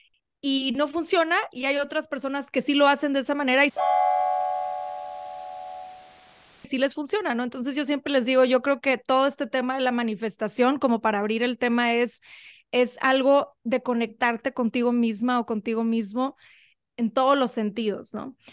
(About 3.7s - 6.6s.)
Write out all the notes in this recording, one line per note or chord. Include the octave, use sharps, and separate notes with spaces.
D5 E5 F#5 G#5 C#6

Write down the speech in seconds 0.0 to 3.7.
y no funciona y hay otras personas que sí lo hacen de esa manera y